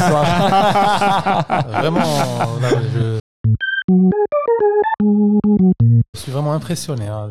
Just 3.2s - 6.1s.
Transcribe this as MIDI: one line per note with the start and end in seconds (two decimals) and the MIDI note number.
3.44 3.55 45
3.61 3.82 91
3.88 4.11 54
4.12 4.25 68
4.32 4.45 74
4.48 4.59 70
4.60 4.82 68
4.84 4.94 81
5.00 5.40 56
5.44 5.57 56
5.59 5.72 54
5.80 6.01 46